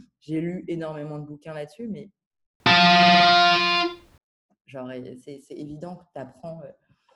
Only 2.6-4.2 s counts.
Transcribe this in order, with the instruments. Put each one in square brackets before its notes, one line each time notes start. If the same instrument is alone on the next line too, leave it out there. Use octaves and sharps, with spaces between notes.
[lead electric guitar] F4 A5